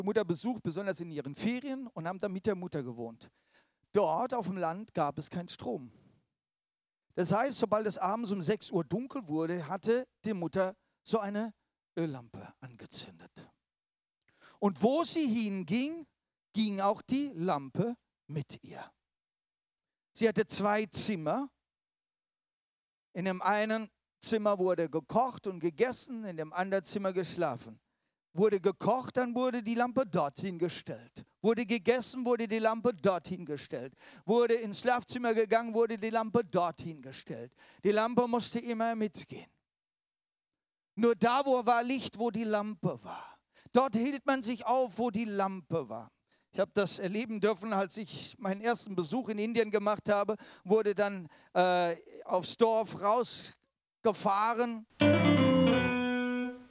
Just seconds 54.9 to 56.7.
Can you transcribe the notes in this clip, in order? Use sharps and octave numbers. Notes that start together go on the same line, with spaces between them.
G#2 D4
E4
F3
D4
D3 C4
F2
A#3
B2 B3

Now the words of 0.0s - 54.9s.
Mutter besucht, besonders in ihren Ferien, und haben dann mit der Mutter gewohnt. Dort auf dem Land gab es keinen Strom. Das heißt, sobald es abends um 6 Uhr dunkel wurde, hatte die Mutter so eine Öllampe angezündet. Und wo sie hinging, ging auch die Lampe mit ihr. Sie hatte zwei Zimmer. In dem einen Zimmer wurde gekocht und gegessen, in dem anderen Zimmer geschlafen. Wurde gekocht, dann wurde die Lampe dorthin gestellt. Wurde gegessen, wurde die Lampe dorthin gestellt. Wurde ins Schlafzimmer gegangen, wurde die Lampe dorthin gestellt. Die Lampe musste immer mitgehen. Nur da, wo war Licht, wo die Lampe war. Dort hielt man sich auf, wo die Lampe war. Ich habe das erleben dürfen, als ich meinen ersten Besuch in Indien gemacht habe, wurde dann äh, aufs Dorf rausgefahren.